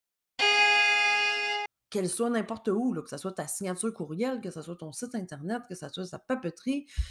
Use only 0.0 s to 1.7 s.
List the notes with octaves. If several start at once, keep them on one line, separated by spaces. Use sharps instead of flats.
G#4 F5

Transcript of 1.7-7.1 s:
qu'elle soit n'importe où, que ce soit ta signature courriel, que ce soit ton site Internet, que ce soit sa papeterie,